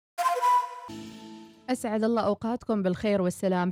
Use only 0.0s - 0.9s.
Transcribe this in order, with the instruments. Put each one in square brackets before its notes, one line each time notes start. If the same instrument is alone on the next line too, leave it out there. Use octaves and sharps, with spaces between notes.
[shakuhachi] F5
C6
F5
B4
B5